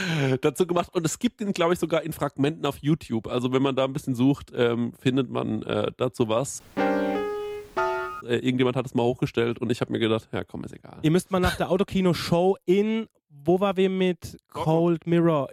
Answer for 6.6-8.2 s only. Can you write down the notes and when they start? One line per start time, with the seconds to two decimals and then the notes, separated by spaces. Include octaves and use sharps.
6.77 G3 C#4 D4 A#4 C5 G5
7.15 G#4
7.77 F#4 E5 A5 D#6 F6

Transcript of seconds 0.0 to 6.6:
dazu gemacht. Und es gibt ihn, glaube ich, sogar in Fragmenten auf YouTube. Also wenn man da ein bisschen sucht, ähm, findet man äh, dazu was.